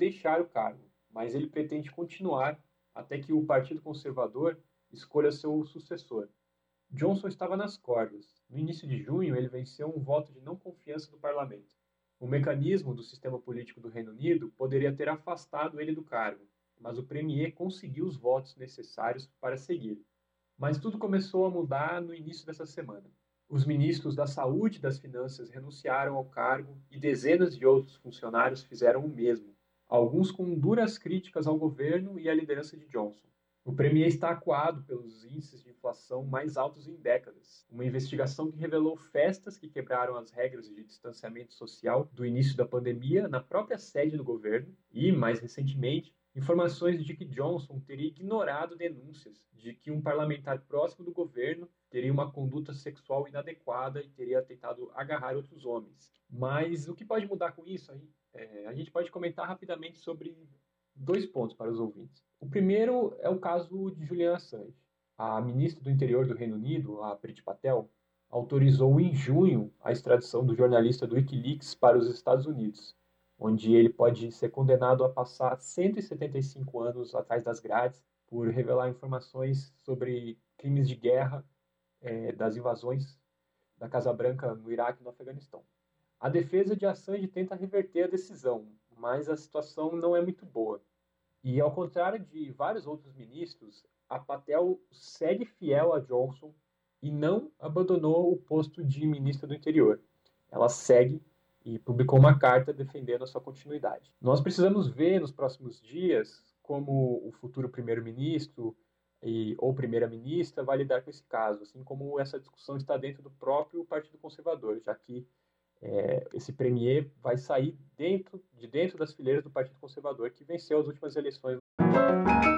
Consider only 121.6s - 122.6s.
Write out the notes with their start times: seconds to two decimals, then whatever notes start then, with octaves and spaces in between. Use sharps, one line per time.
121.79 A#2 E3 F#3
121.93 C#4 C5 E5 E6
122.08 F#3
122.25 F#1 C#2 C#3 G#5 A#5 D#7
122.42 D#4 E6 C#7 D#7